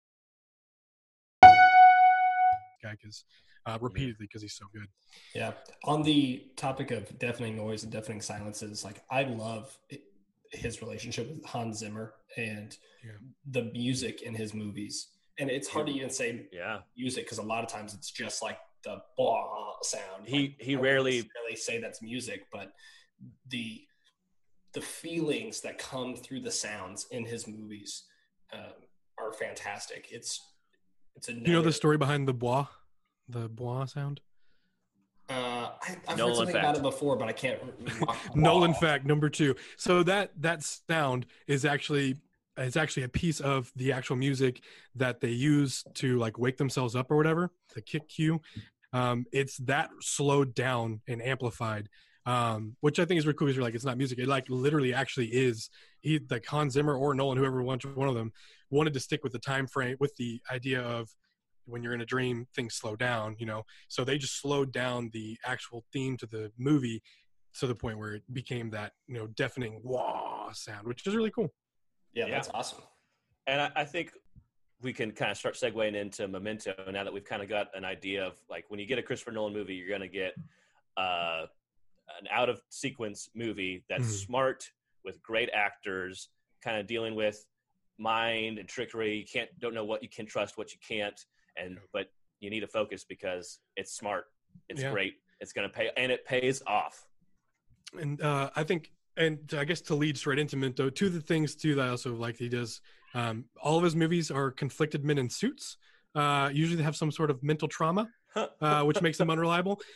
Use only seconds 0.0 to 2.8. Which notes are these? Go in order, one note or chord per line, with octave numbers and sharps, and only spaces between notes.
F#5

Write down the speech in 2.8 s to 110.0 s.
guy because uh, repeatedly because he's so good. Yeah. On the topic of deafening noise and deafening silences, like I love his relationship with Hans Zimmer and Yeah. the music in his movies. And it's hard to even say Yeah, music because a lot of times it's just like the blah sound. He- Like, he I rarely- necessarily say that's music, but the the feelings that come through the sounds in his movies um, are fantastic. It's it's a You know the story behind the bois, the bois sound. Uh, I, I've Nolan heard something fact. about it before, but I can't. Nolan Wow. fact number two. So that that sound is actually it's actually a piece of the actual music that they use to like wake themselves up or whatever. The kick cue. Um, it's that slowed down and amplified, um, which I think is really cool. Because you're like, it's not music. It like literally actually is. He like Hans Zimmer or Nolan, whoever one one of them, wanted to stick with the time frame with the idea of when you're in a dream, things slow down. You know, so they just slowed down the actual theme to the movie to the point where it became that you know deafening wah sound, which is really cool. Yeah, Yeah. that's awesome. and I, I think we can kind of start segueing into Memento now that we've kind of got an idea of like when you get a Christopher Nolan movie, you're going to get uh, an out of sequence movie that's Mhm. smart with great actors, kind of dealing with mind and trickery. You can't don't know what you can trust, what you can't, and but you need to focus because it's smart, it's Yeah. great, it's going to pay, and it pays off. and uh, I think, and I guess to lead straight into Memento, two of the things too that I also like he does. Um, all of his movies are conflicted men in suits. Uh, usually they have some sort of mental trauma, uh, which makes them unreliable.